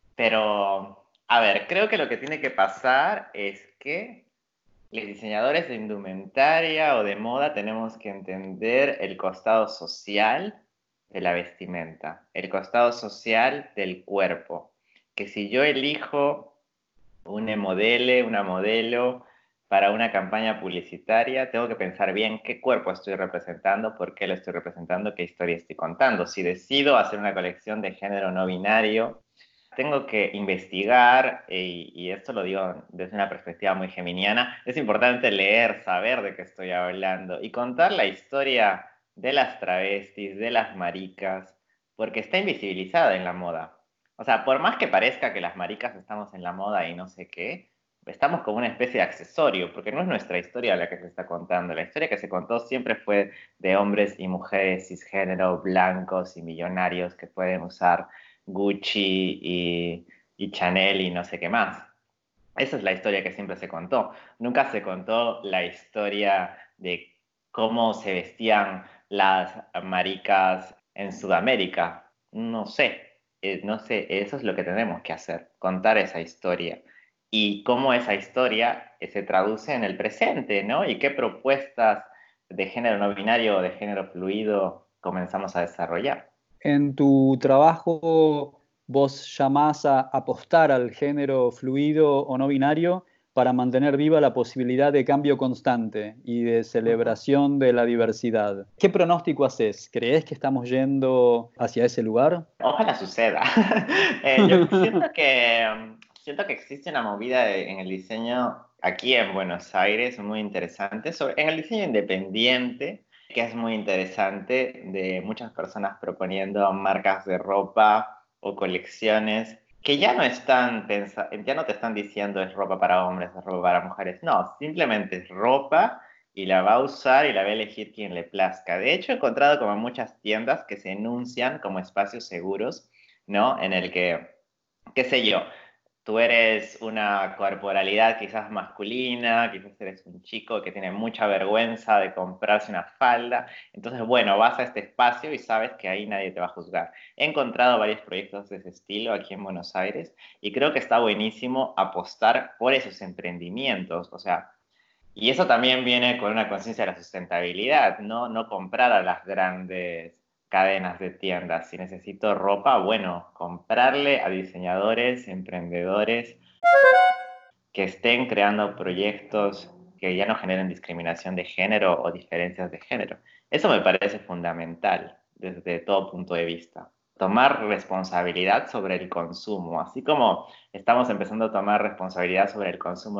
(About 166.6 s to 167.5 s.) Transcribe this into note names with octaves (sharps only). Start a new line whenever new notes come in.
F5
C#5
C5
F#5